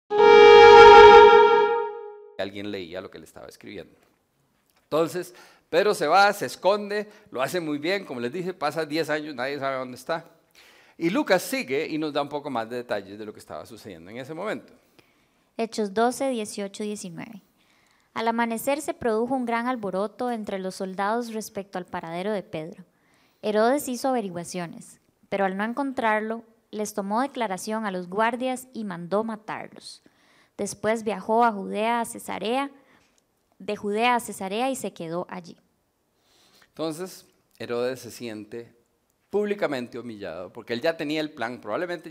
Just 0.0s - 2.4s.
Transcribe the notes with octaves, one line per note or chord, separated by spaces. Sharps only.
G#4 A#4